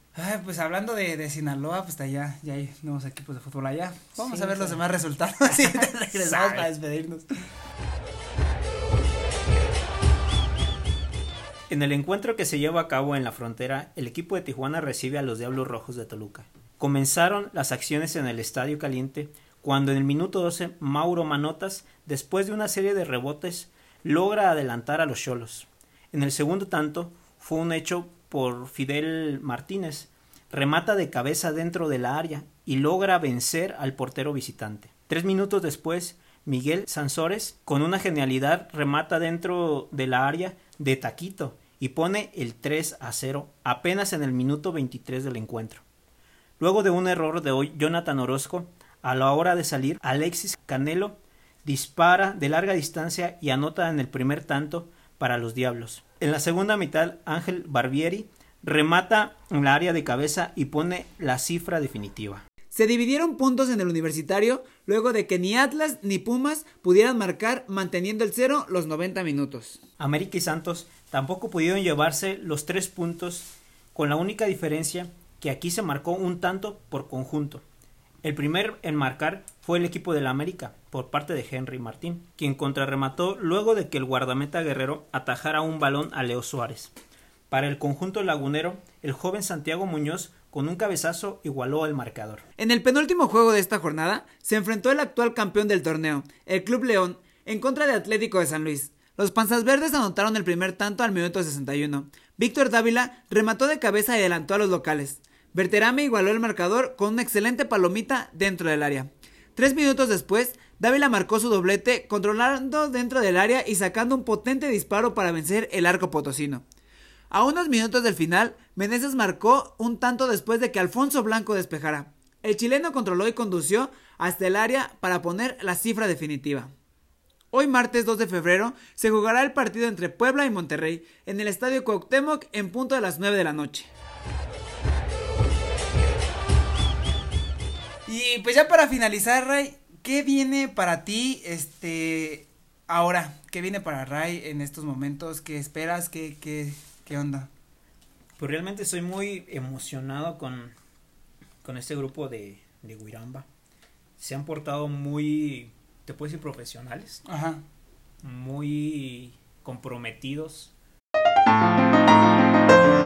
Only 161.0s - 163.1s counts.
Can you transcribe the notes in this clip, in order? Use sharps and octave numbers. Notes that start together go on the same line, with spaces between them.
D#5
F5
G5
A2 A5
F3
C4
D#4
A2 A#5
F3
C4
D#4
F2 C5
D3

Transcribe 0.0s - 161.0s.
Ay, pues hablando de, de Sinaloa, pues allá, ya hay nuevos equipos de fútbol allá. Vamos Sí, a ver los demás resultados. Sí, regresamos para despedirnos. En el encuentro que se lleva a cabo en la frontera, el equipo de Tijuana recibe a los Diablos Rojos de Toluca. Comenzaron las acciones en el Estadio Caliente cuando en el minuto 12 Mauro Manotas, después de una serie de rebotes, logra adelantar a los Cholos. En el segundo tanto fue un hecho por Fidel Martínez, remata de cabeza dentro de la área y logra vencer al portero visitante. Tres minutos después, Miguel Sansores, con una genialidad, remata dentro de la área de taquito y pone el 3 a 0 apenas en el minuto 23 del encuentro. Luego de un error de hoy, Jonathan Orozco, a la hora de salir, Alexis Canelo dispara de larga distancia y anota en el primer tanto para los Diablos. En la segunda mitad, Ángel Barbieri remata en la área de cabeza y pone la cifra definitiva. Se dividieron puntos en el universitario luego de que ni Atlas ni Pumas pudieran marcar manteniendo el cero los 90 minutos. América y Santos tampoco pudieron llevarse los tres puntos con la única diferencia que aquí se marcó un tanto por conjunto. El primer en marcar fue el equipo del América, por parte de Henry Martín, quien contrarremató luego de que el guardameta guerrero atajara un balón a Leo Suárez. Para el conjunto lagunero, el joven Santiago Muñoz con un cabezazo igualó el marcador. En el penúltimo juego de esta jornada se enfrentó el actual campeón del torneo, el Club León, en contra de Atlético de San Luis. Los Panzas Verdes anotaron el primer tanto al minuto 61. Víctor Dávila remató de cabeza y adelantó a los locales. Berterame igualó el marcador con una excelente palomita dentro del área. Tres minutos después, Dávila marcó su doblete controlando dentro del área y sacando un potente disparo para vencer el arco potosino. A unos minutos del final, Meneses marcó un tanto después de que Alfonso Blanco despejara. El chileno controló y condució hasta el área para poner la cifra definitiva. Hoy martes 2 de febrero se jugará el partido entre Puebla y Monterrey en el Estadio Cuauhtémoc en punto de las 9 de la noche. Y pues ya para finalizar, Ray, ¿qué viene para ti este ahora? ¿Qué viene para Ray en estos momentos? ¿Qué esperas? ¿Qué, qué, qué onda? Pues realmente estoy muy emocionado con, con este grupo de, de Guiramba. Se han portado muy te puedo decir profesionales. Ajá. Muy comprometidos,